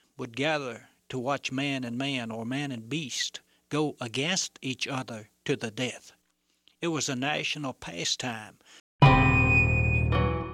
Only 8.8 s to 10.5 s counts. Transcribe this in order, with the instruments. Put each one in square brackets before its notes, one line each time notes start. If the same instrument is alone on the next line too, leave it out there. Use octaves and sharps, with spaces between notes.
[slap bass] D#1 G#2 [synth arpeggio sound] C#3 [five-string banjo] C4 G4 B5 [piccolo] D#7
[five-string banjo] E3 F#3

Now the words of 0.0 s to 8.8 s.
would gather to watch man and man or man and beast go against each other to the death. It was a national pastime,